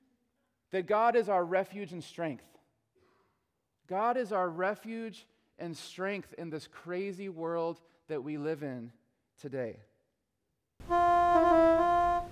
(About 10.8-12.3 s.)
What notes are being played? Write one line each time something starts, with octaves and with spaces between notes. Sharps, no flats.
F4
E4
F4
E4
F4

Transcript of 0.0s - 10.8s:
that God is our refuge and strength. God is our refuge and strength in this crazy world that we live in today.